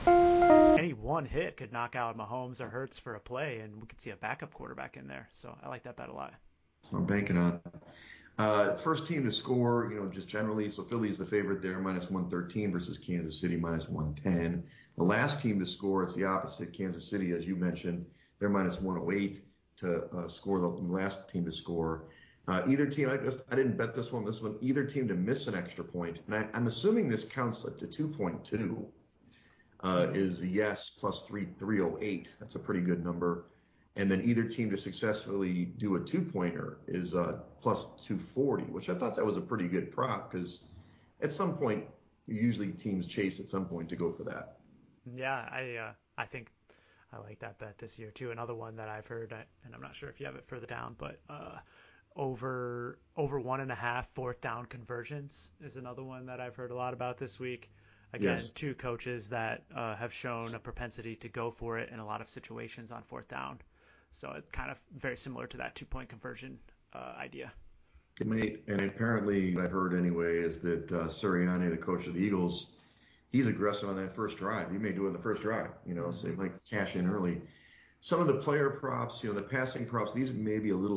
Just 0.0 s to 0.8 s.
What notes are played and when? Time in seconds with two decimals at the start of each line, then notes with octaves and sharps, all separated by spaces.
0.07 F4 F5
0.42 F5
0.50 D#4 D#5